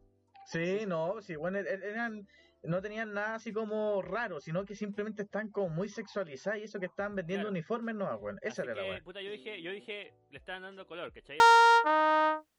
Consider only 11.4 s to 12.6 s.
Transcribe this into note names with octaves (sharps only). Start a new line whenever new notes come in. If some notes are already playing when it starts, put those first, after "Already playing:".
Already playing: A#4
D#4